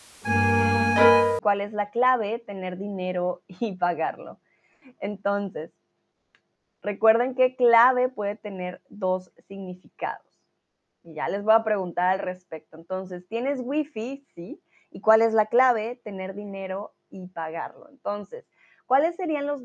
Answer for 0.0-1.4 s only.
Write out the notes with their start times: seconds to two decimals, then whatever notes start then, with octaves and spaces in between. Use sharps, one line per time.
0.25 G2 A#3 G#5
0.96 A#4 B4 D#5